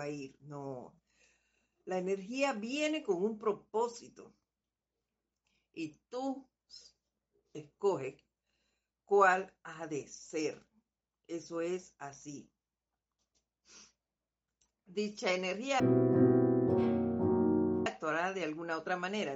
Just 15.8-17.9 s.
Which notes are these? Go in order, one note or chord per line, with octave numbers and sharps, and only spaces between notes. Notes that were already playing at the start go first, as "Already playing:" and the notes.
Already playing: B2 G3 C4 E4
B2 G3 C4 E4
F#2 D#3 F#3 A#3 D#4
F#2 D#3 F#3 A#3 D#4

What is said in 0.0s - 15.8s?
a ir. No. La energía viene con un propósito y tú escoges cuál ha de ser. Eso es así. Dicha energía